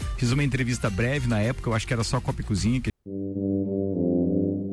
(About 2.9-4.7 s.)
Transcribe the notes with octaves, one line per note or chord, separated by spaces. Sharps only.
G2
G2
G2
F2
G2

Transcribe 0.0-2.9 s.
fiz uma entrevista breve na época, eu acho que era só Copa e Cozinha que